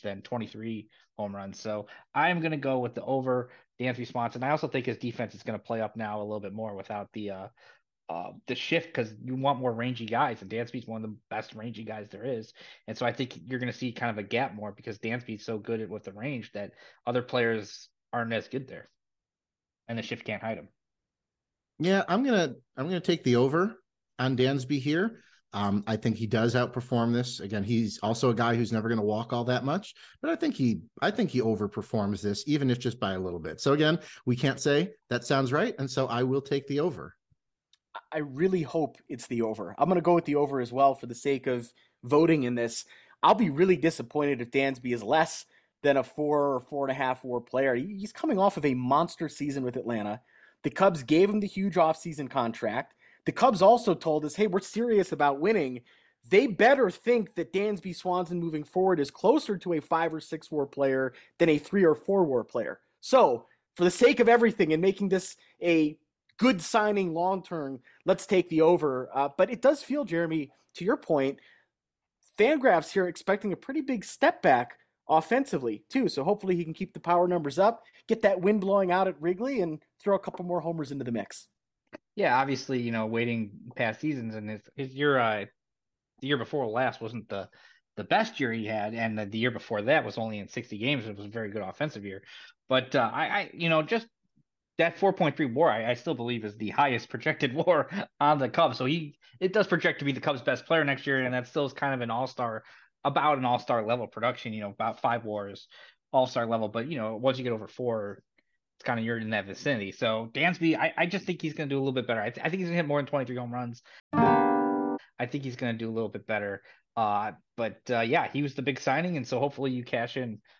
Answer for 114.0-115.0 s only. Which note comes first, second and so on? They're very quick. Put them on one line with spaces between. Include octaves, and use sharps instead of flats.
D4 A#3 G4 B3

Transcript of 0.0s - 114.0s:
than 23 home runs. So I'm going to go with the over Dansby Swanson. I also think his defense is going to play up now a little bit more without the uh, uh, the shift because you want more rangy guys, and Dansby's one of the best rangy guys there is. And so I think you're going to see kind of a gap more because Dansby's so good at with the range that other players aren't as good there, and the shift can't hide him. Yeah, I'm gonna I'm gonna take the over on Dansby here. Um, I think he does outperform this. Again, he's also a guy who's never going to walk all that much, but I think he I think he overperforms this, even if just by a little bit. So again, we can't say that sounds right, and so I will take the over. I really hope it's the over. I'm going to go with the over as well for the sake of voting in this. I'll be really disappointed if Dansby is less than a four or four and a half war player. He's coming off of a monster season with Atlanta. The Cubs gave him the huge offseason contract. The Cubs also told us, hey, we're serious about winning. They better think that Dansby Swanson moving forward is closer to a five or six war player than a three or four war player. So, for the sake of everything and making this a good signing long term, let's take the over. Uh, but it does feel, Jeremy, to your point, Fangraphs here expecting a pretty big step back offensively too. So hopefully he can keep the power numbers up, get that wind blowing out at Wrigley, and throw a couple more homers into the mix. Yeah, obviously, you know, waiting past seasons and his his year, uh, the year before last wasn't the the best year he had, and the, the year before that was only in 60 games. It was a very good offensive year. But uh, I, I, you know, just that 4.3 WAR, I, I, still believe is the highest projected WAR on the Cubs. So he it does project to be the Cubs' best player next year, and that still is kind of an all star, about an all star level production. You know, about five WARs, all star level. But you know, once you get over four, it's kind of you're in that vicinity. So Dansby, I, I just think he's going to do a little bit better. I, th- I think he's going to hit more than 23 home runs.